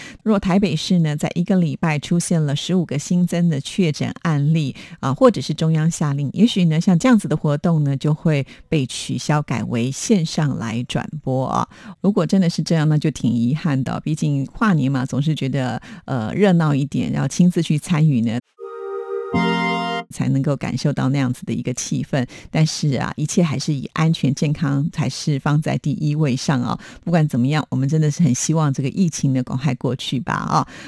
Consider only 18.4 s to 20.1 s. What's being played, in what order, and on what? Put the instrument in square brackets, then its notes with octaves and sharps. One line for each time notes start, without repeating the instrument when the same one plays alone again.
[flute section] G4 A#4 D#6
[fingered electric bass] F3 A3 C4 [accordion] F5 A#5 C6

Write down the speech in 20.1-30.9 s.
才才能够感受到那样子的一个气氛，但是啊，一切还是以安全健康才是放在第一位上啊。不管怎么样，我们真的是很希望这个疫情呢赶快过去吧啊。